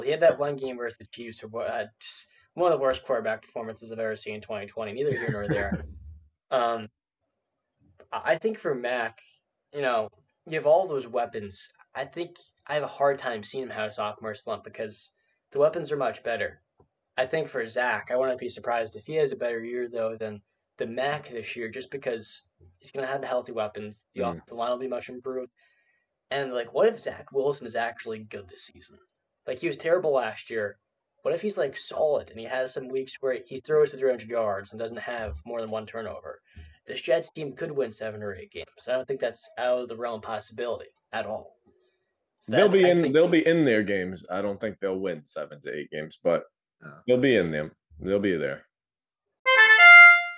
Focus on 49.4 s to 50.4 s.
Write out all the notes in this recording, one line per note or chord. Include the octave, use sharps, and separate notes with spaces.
C5
A4
A4
F5